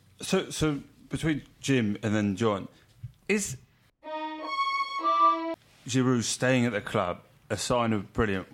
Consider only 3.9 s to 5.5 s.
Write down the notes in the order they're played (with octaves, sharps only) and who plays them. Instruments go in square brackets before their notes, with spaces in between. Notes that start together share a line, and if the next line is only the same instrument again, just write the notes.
[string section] D#4
C#6
[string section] E4 [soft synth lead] D6